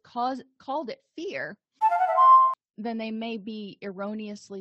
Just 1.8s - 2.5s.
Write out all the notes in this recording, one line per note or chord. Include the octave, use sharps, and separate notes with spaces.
A5
F5
F#5
E5
C6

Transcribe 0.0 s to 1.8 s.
caused, called it fear,